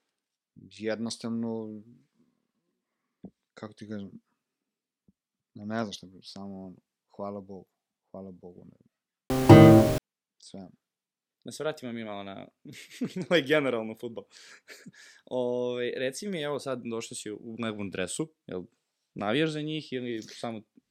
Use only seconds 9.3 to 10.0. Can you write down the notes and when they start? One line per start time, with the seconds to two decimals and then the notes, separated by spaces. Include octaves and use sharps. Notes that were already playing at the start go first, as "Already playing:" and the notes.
Already playing: C3 C4
9.49 A2 D#3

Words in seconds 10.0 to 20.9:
sve. Da se vratimo mi malo na ovaj generalno futbol. Ove, reci mi, evo sad došao si u Blackburn dresu, jel navijaš za njih ili samo